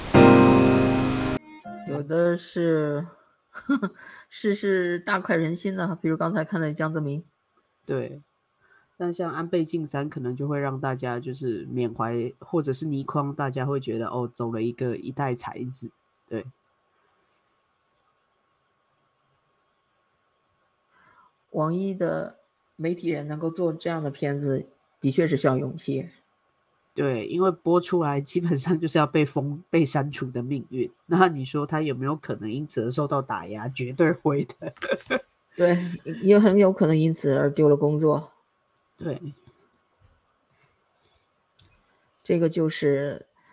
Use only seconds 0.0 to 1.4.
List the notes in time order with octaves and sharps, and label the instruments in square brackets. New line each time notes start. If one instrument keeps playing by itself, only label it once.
[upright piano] G#2 C3 G3 A#3 C4 F4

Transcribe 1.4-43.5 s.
有的是世事大快人心的，比如刚才看的江泽民。对，但像安倍晋三可能就会让大家就是缅怀，或者是倪匡，大家会觉得哦，走了一个一代才子。对，王一的媒体人能够做这样的片子，的确是需要勇气。对，因为播出来基本上就是要被封、被删除的命运。那你说他有没有可能因此而受到打压？绝对会的。对，也很有可能因此而丢了工作。对，这个就是，